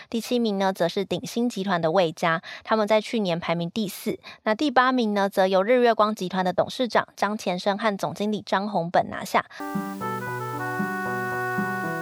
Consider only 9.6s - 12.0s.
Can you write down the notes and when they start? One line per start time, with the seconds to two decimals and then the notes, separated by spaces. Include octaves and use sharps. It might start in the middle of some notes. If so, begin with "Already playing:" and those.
Already playing: D4 G4
9.75 G3
10.00 B2 A4
10.21 B4
10.27 B2
10.40 A4
10.53 D4
10.59 F#4
10.79 G3
11.05 B2
11.32 B2
11.58 G3
11.83 E3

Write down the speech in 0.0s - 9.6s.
第七名呢，则是鼎新集团的魏家，他们在去年排名第四。那第八名呢，则由日月光集团的董事长张前生和总经理张宏本拿下，